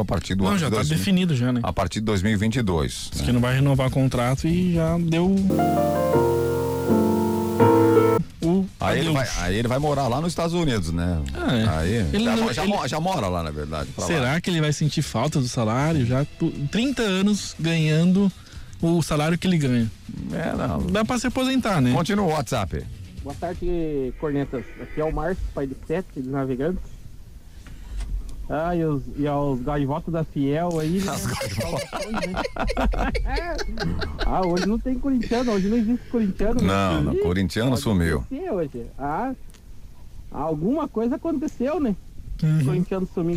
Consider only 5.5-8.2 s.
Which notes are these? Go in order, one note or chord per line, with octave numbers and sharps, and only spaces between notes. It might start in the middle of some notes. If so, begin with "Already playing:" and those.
Already playing: F2 D#3 A3
F5
D5
C5
F2 C3 F3 C4 A#4
G2 F3 A3
A2 A3 C4 A#4
A4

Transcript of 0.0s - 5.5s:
a partir do Não, ano já de tá 2000 definido já, né? A partir de 2022. Diz que não vai renovar o contrato e já deu